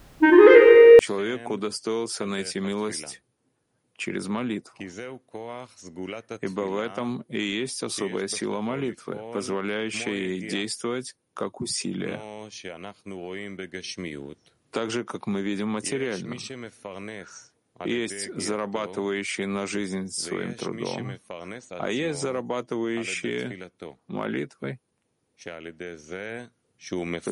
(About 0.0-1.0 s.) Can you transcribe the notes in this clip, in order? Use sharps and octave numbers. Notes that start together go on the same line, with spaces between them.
D#4
F4
G#4
C5
A#4